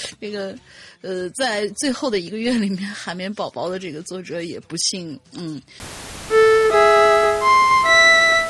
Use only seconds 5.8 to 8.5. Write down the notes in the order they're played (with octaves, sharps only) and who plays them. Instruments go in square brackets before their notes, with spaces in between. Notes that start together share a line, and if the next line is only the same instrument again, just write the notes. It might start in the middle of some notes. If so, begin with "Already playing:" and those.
[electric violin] A4
G#4 E5
C6
E5 B6